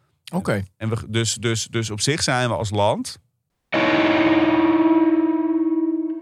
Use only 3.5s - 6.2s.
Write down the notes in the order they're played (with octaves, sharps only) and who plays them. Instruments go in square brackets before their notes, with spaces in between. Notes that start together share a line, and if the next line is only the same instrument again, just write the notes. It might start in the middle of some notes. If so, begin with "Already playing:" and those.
[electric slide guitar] D#4 E4 C#5 D#5